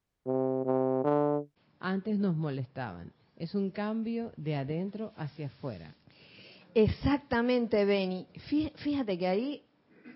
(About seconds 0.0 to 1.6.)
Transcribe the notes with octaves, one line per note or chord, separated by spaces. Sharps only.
C3
C3
D3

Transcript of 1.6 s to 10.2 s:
antes nos molestaban. Es un cambio de adentro hacia afuera. Exactamente, Benny. Fí- Fíjate que ahí